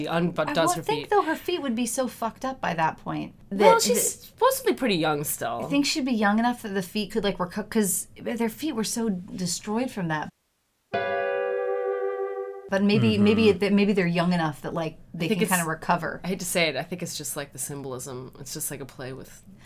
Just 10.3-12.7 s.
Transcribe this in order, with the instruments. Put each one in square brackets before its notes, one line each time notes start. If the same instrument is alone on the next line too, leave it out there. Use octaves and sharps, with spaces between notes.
[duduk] G4 [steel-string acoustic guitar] B4 C#5 F5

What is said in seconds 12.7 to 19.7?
But maybe maybe it, maybe they're young enough that like they can kind of recover. I hate to say it, I think it's just like the symbolism. It's just like a play with.